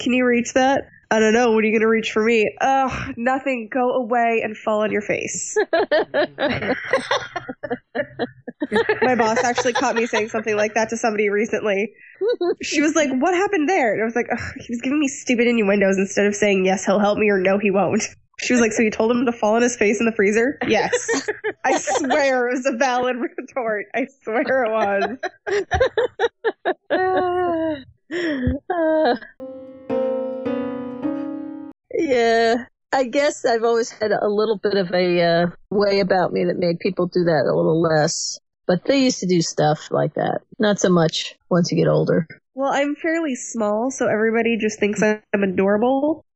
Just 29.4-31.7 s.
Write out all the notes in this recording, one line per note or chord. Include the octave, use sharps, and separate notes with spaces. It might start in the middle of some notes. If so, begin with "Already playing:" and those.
Already playing: C4 C#4
A#3 C4
B3 C#4
C#4 D#4